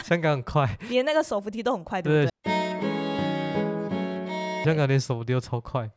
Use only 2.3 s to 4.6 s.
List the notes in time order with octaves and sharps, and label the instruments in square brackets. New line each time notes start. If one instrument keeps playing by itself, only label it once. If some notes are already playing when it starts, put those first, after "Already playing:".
[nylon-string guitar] F#3 A3 [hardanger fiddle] D#4
[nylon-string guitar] E3 G#3 [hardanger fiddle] C#4
[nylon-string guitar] D#3 F#3
E3 G#3
[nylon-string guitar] F#3 A3 [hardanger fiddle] C#4
[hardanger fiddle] D#4